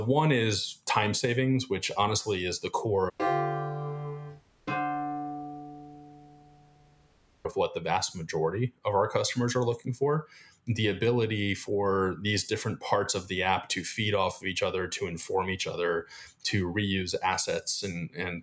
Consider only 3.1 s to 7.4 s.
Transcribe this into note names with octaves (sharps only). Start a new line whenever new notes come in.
D3 F4 G4 C5
D3 C5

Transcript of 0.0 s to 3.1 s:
one is time savings, which honestly is the core